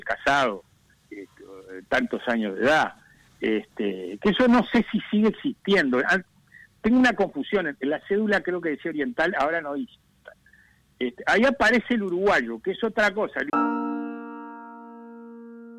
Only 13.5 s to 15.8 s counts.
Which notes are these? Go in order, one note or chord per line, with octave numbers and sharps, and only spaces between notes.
A#3 D4 B4 E6